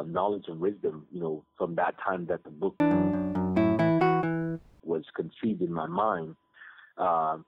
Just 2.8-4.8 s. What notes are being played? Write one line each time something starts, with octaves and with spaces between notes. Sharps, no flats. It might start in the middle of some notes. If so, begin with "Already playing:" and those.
Already playing: E3 D4
F#2
F#2
F#2
A2 E4
E3 E4
E3 F#4
E3